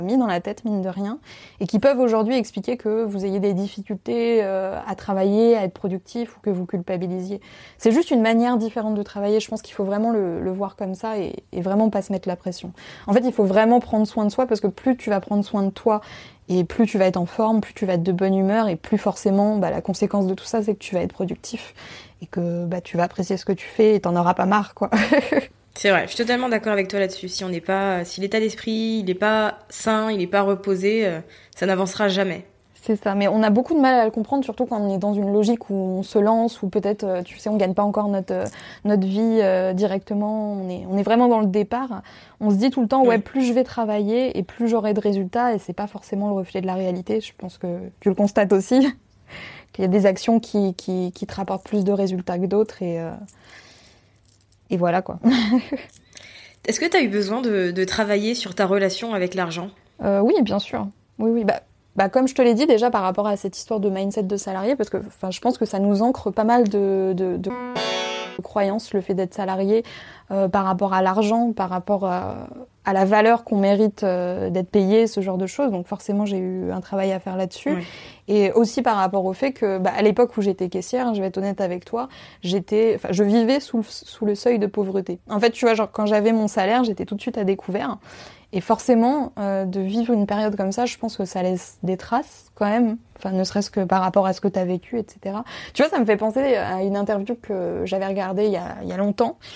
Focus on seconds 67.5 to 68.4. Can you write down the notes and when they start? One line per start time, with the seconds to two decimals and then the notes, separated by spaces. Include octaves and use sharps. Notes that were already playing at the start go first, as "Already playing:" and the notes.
Already playing: B3
67.75 F#3 A3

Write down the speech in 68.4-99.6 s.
croyances, le fait d'être salarié, euh, par rapport à l'argent, par rapport à, à la valeur qu'on mérite euh, d'être payé, ce genre de choses. Donc forcément, j'ai eu un travail à faire là-dessus. Et aussi par rapport au fait que, bah, à l'époque où j'étais caissière, je vais être honnête avec toi, j'étais, enfin, je vivais sous, sous le seuil de pauvreté. En fait, tu vois, genre quand j'avais mon salaire, j'étais tout de suite à découvert. Et forcément, euh, de vivre une période comme ça, je pense que ça laisse des traces quand même. Enfin, ne serait-ce que par rapport à ce que tu as vécu, etc. Tu vois, ça me fait penser à une interview que j'avais regardée il y, a, il y a longtemps